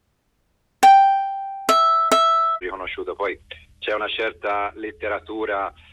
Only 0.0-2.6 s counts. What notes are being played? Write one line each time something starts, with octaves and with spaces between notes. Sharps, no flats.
G5
E5
E5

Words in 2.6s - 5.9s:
riconosciuto. Poi c'è una certa letteratura